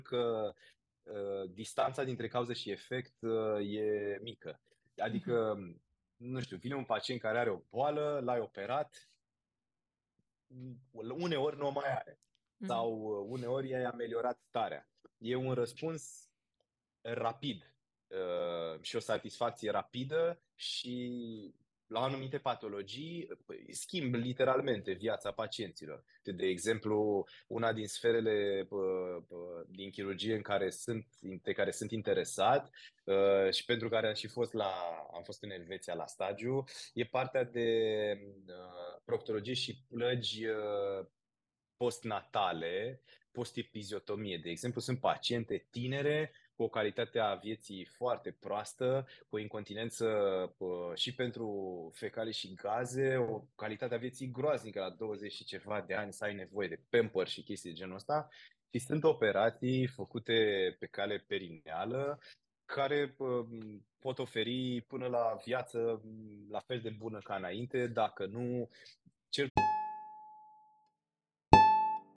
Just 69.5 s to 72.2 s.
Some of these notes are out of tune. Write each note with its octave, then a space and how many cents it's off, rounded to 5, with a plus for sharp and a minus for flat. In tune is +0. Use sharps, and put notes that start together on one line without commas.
A5 -45
A5 -15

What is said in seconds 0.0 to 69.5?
că distanța dintre cauză și efect e mică. Adică, mhm. nu știu, vine un pacient care are o boală, l-ai operat, uneori nu o mai are. Mm-hmm. Sau uh, uneori ai ameliorat starea. E un răspuns rapid uh, și o satisfacție rapidă și la anumite patologii păi, schimb literalmente viața pacienților. De exemplu, una din sferele din chirurgie în care sunt, de care sunt interesat uh, și pentru care am și fost la, am fost în Elveția la stagiu, e partea de uh, proctologie și plăgi uh, postnatale, postepiziotomie. De exemplu, sunt paciente tinere cu o calitate a vieții foarte proastă, cu o incontinență și pentru fecale și gaze, o calitate a vieții groaznică la 20 și ceva de ani să ai nevoie de pamper și chestii de genul ăsta. Și sunt operații făcute pe cale perineală care pot oferi până la viață la fel de bună ca înainte, dacă nu cel